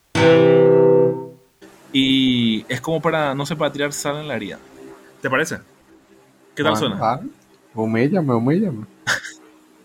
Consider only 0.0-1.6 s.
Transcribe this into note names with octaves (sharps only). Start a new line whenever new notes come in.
C3 E3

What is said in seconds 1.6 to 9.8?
Y es como para, no sé, para tirar sal en la herida. ¿Te parece? ¿Qué tal suena? Ah, humíllame, humíllame.